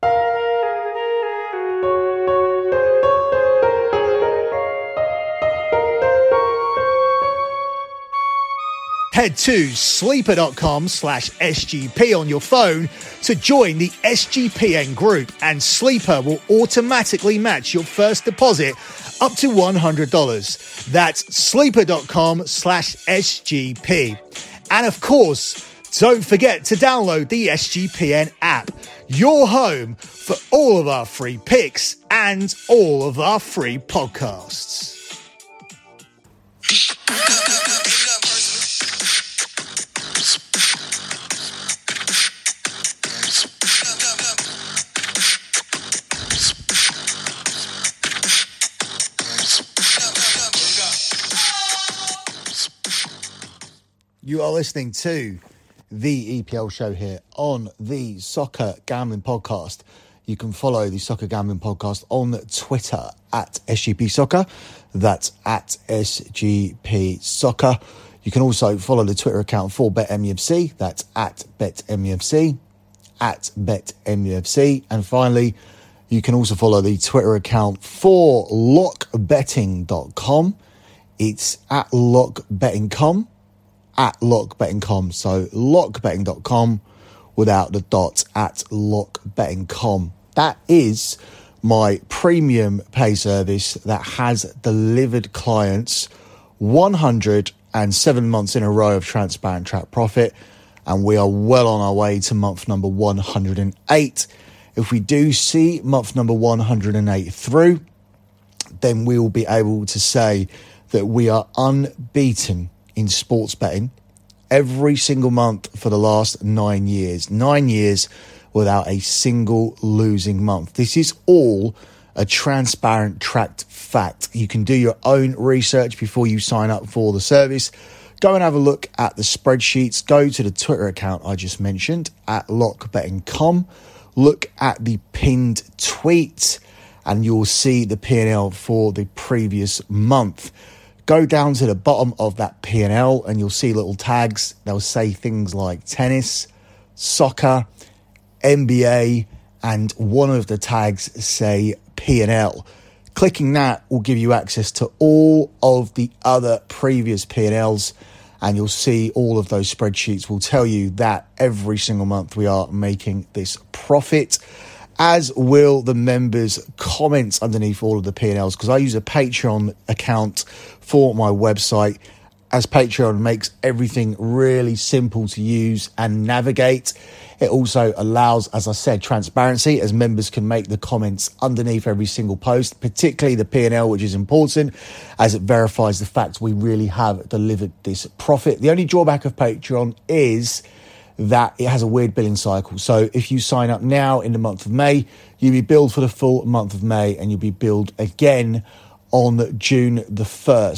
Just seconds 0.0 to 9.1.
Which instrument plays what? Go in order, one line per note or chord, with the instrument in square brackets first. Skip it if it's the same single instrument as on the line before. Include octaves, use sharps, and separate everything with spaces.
[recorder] A#4 [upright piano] F5
[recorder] A#4
G#4
G#4
A#4
G#4
F#4
[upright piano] C#5
C#5
[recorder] F#4
[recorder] G#4 [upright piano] C5
[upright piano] C#5
[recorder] G#4 [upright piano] C5
[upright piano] A#4 [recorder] C5
[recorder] C5
[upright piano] G#4 [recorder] C#5
[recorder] C5
C#5
[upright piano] A#4 [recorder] D#5
[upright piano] C#5 [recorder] F5
[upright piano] D#5
D#5
A#4
C5
[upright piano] A#4 [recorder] C#6
[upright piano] C5
C#5
[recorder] C#6
D#6
D#6